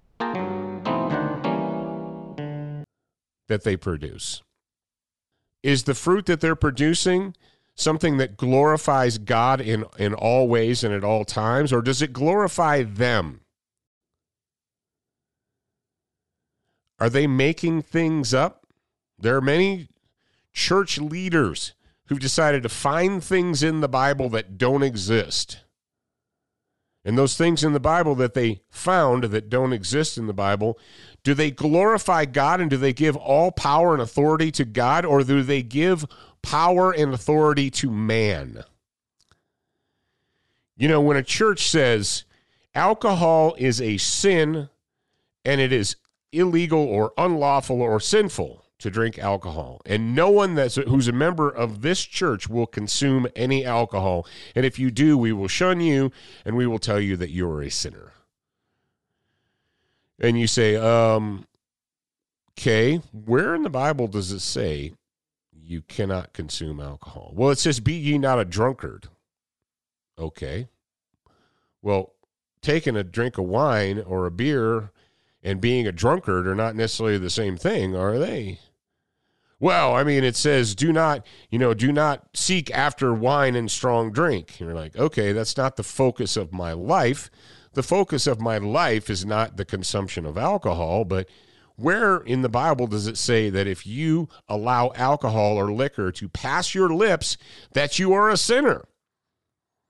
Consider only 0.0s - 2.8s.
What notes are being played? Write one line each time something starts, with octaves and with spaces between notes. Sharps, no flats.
A#3 F4 G#4 G5 A5 A#5
G2 F#3
B2 E3 A3 B3 C4 D#4
D2 D#3 D4 C5 D5 F#5
E3 G3 A#3 C#4
D3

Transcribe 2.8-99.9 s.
that they produce. Is the fruit that they're producing something that glorifies God in, in all ways and at all times, or does it glorify them? Are they making things up? There are many church leaders who've decided to find things in the Bible that don't exist. And those things in the Bible that they found that don't exist in the Bible, do they glorify God and do they give all power and authority to God or do they give power and authority to man? You know, when a church says alcohol is a sin and it is illegal or unlawful or sinful to drink alcohol. And no one that's who's a member of this church will consume any alcohol. And if you do we will shun you and we will tell you that you are a sinner. And you say um okay where in the bible does it say you cannot consume alcohol? Well it says be ye not a drunkard. Okay. Well taking a drink of wine or a beer and being a drunkard are not necessarily the same thing, are they? Well, I mean, it says, do not, you know, do not seek after wine and strong drink. And you're like, okay, that's not the focus of my life. The focus of my life is not the consumption of alcohol, but where in the Bible does it say that if you allow alcohol or liquor to pass your lips, that you are a sinner?